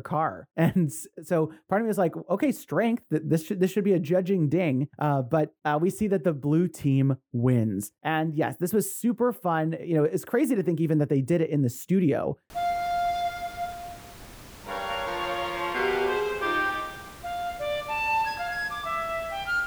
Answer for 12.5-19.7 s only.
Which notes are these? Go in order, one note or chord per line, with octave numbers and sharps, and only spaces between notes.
F5
G2 A#4 C#5 F5
F3
B2 G4 A#4 F5
G#4 C5
D#4 F4 G4 G5
F5
D5
A5
G#6
F5
G#6
D6
E5
G5
F6